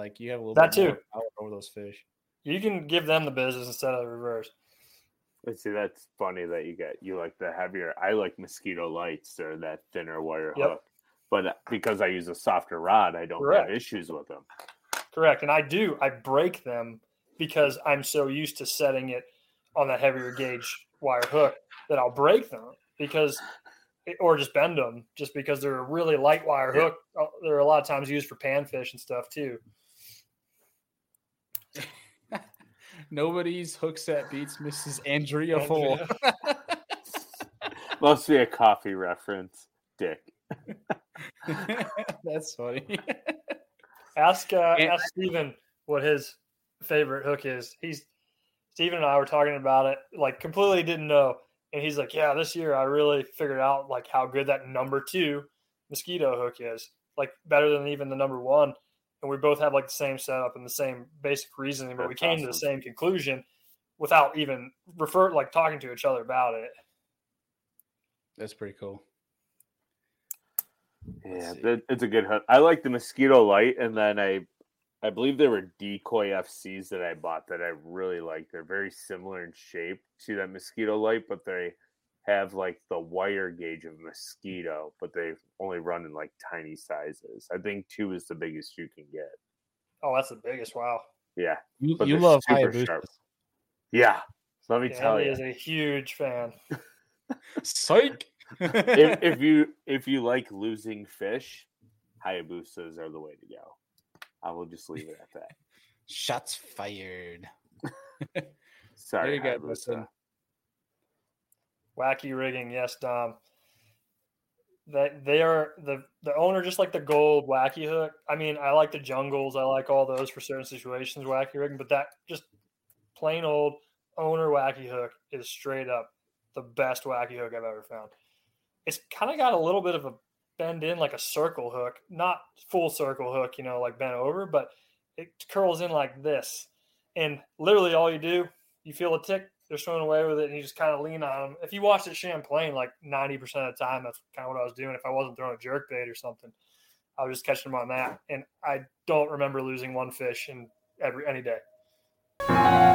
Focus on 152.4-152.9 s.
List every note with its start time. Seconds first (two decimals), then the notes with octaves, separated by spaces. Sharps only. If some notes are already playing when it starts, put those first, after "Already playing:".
Already playing: C#5
152.48 A#2 F3 C4
152.55 G#5
152.65 F#5
152.75 F5